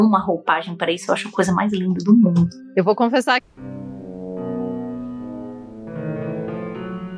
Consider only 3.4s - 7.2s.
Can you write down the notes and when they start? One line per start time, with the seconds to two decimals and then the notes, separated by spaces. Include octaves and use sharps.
3.57 G2 C3
3.96 F#2
4.37 B2
5.16 G#2
5.56 A2
5.87 E3
5.95 D#3
6.16 D#3
6.21 E3
6.48 F3
6.75 F#3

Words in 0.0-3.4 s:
uma roupagem para isso, eu acho a coisa mais linda do mundo. Eu vou confessar